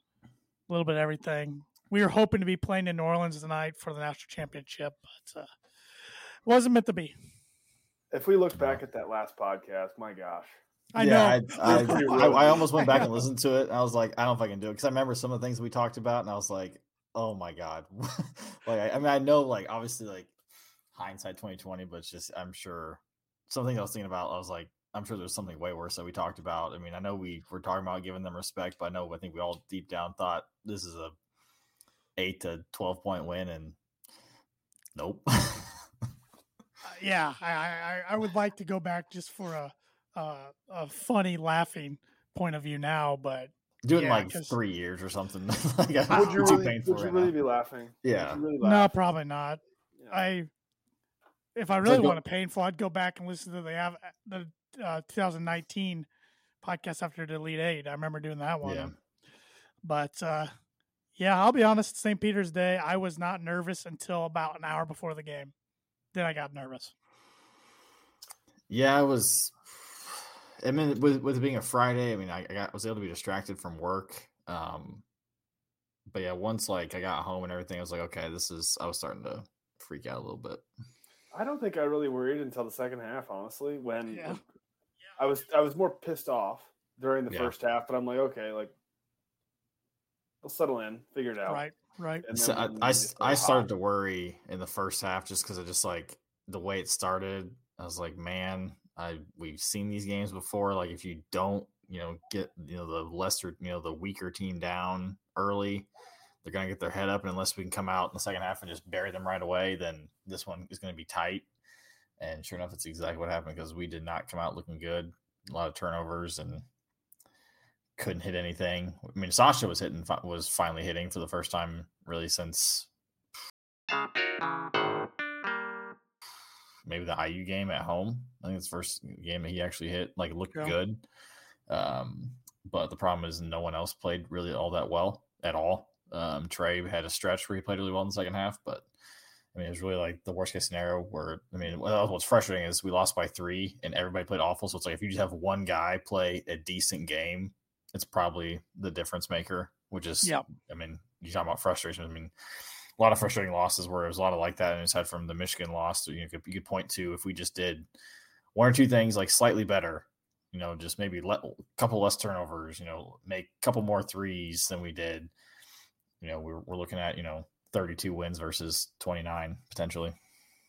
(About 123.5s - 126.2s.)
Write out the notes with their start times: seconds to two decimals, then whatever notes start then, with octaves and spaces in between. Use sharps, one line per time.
123.89 C#3 G#3 F5 A5
124.15 D#4 F4 F#4 A#4 C#5
124.41 C#3 E3
124.74 G#1 A2 D3 D#3 C5 F#5
125.19 D4
125.44 G3 A#3